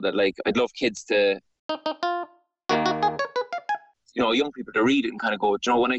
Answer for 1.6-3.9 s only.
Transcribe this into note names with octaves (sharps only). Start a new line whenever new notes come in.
D#4
D#4
F4
D#2 D#3 A#3 F#4
F#4
G#4
C#5
B4
F5
G#5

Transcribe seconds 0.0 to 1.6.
That like I'd love kids to,